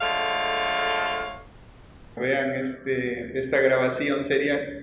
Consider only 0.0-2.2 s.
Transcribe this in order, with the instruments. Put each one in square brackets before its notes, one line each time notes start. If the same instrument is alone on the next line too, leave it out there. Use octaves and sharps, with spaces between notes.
[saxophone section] D3 F3 G#3 A3 C#5 F5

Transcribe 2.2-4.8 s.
vean este, esta grabación sería